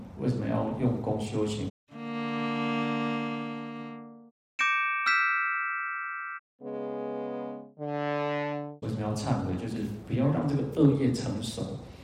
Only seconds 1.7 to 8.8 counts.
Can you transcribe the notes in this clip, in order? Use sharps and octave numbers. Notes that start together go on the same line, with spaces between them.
D3 A#3
D6 G6 A#6 C#7 D7 E7
E6 F6 G6 B6 E7
C#3 G#3 B3
D3